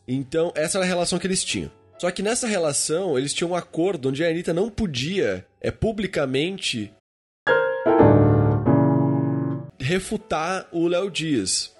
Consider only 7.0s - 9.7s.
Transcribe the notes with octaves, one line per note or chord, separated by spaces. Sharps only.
A#4 C5 A#5 F6 G#6
E4 F4 A4 A#4 G5
D1 G2 A3 D4 D#4 G#5
A#2 C#3 E3